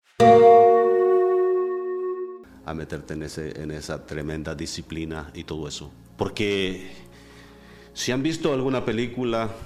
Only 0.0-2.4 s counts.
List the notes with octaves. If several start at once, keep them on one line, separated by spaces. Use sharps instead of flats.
A#3 F#4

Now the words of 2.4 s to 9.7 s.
meterte en, ese, en esa tremenda disciplina y todo eso. Porque si han visto alguna película,